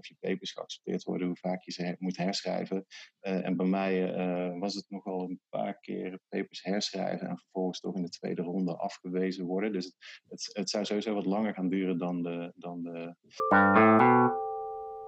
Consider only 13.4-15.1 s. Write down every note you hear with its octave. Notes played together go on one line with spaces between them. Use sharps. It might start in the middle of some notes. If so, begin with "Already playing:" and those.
Already playing: A4 C5 D6
G2 G5
A2 A4
B2 G5